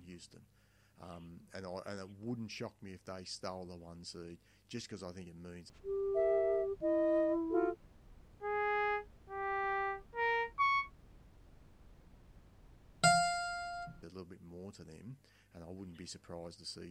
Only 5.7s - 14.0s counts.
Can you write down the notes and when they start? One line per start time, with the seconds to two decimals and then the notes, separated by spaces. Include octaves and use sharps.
5.85 G4
6.15 A#4 E5
6.81 E4 D#5
7.50 F4 F#4 A4
8.43 G#4
9.30 G4
10.16 A#4
10.59 C#6
13.04 F5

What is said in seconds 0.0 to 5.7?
Houston. Um, and I, and it wouldn't shock me if they stole the one seed, just because I think it means